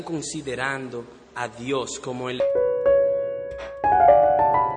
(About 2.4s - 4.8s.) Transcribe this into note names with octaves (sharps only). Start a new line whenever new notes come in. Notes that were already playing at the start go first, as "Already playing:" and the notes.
Already playing: C#5
B4
C#5
G#5
F#5
F5
D5
F#5
A5
B5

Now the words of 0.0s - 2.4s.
considerando a Dios como Él